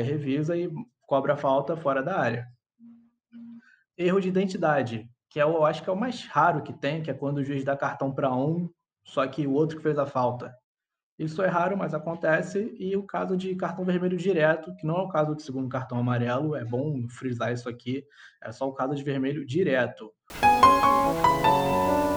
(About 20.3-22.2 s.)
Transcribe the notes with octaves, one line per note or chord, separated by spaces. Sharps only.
B3 G#5
C#4 C6
C#4 C#6
E3
C#3 B5
F#3 A5
F#2
D4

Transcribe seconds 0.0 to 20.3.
revisa e cobra a falta fora da área. Erro de identidade, que é, eu acho que é o mais raro que tem, que é quando o juiz dá cartão para um, só que o outro que fez a falta. Isso é raro, mas acontece. E o caso de cartão vermelho direto, que não é o caso de segundo cartão amarelo, é bom frisar isso aqui, é só o caso de vermelho direto.